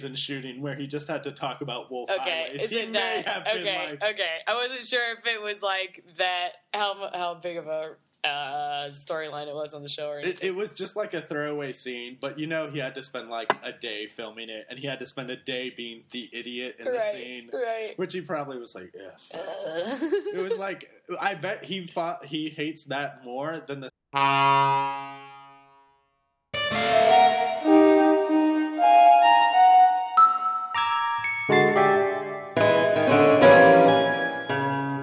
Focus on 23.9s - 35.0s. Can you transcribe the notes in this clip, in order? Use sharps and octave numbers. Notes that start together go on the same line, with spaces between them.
C#3
D5
A3 F5
E5
A#4 F#5
D#4 G4
D#4
F5 G#5
A#5
F#5
E6
A#5 D6 E6 G#6
C#7
D3 G#3 F#4 A5 A6 C7
G4 D5 E5 G5 G#5
E3 G#3
D#3
D3 G#3 C#4
E3 F3 G3 A#3 C#4 B4
G#5
C#3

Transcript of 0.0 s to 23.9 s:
in shooting where he just had to talk about wolf Okay, highways, is he it may that? have been Okay, like, okay. I wasn't sure if it was like that. How how big of a uh, storyline it was on the show or It, it was just like a throwaway scene, but you know he had to spend like a day filming it, and he had to spend a day being the idiot in the scene, right. which he probably was like, yeah. Uh, It was like I bet he thought he hates that more than the